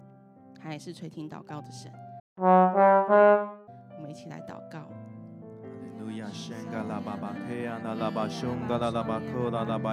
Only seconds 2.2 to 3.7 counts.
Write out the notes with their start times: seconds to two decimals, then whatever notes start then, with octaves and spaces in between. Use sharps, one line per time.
2.40 F#3
2.75 G3
3.09 G#3